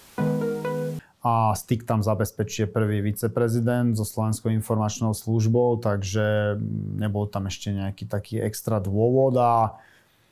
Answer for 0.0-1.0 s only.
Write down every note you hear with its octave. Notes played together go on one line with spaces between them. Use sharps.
D#3 G#3 B3 B4
A#4
B4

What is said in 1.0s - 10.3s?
a styk tam zabezpečuje prvý viceprezident so Slovenskou informačnou službou, takže mm, nebol tam ešte nejaký taký extra dôvod a,